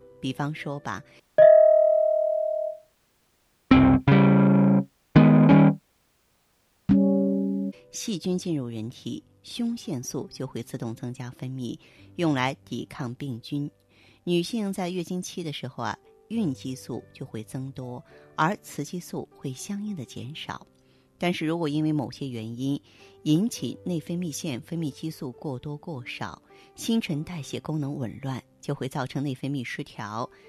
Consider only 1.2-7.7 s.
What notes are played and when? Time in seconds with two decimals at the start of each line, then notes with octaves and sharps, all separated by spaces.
1.38 D#5 E5
3.71 F#1 C2 C4
4.08 C#3 G3
5.16 D#3 G#3 B3
5.49 D#3 F#3 G3 C#4
6.89 G3 C#4